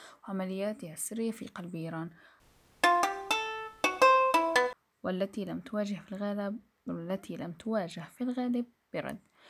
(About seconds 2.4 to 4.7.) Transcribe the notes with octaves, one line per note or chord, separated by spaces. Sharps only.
F4
G4
A4
F#4
C5
E4
B3